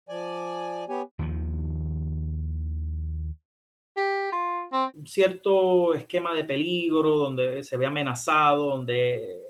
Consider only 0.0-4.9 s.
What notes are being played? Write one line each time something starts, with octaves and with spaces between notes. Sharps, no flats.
F3 D5 G#5
B3 G4 C#5 G#5
D#2 D#3 F3
G4
F4
C4